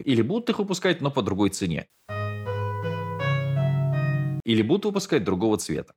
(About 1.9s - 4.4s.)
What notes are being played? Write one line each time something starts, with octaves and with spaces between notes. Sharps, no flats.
G#2 D#5
G#2 B4
E3 B4
C#3 C#5
F#3 E5
D#3 D#5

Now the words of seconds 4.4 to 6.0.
Или будут выпускать другого цвета.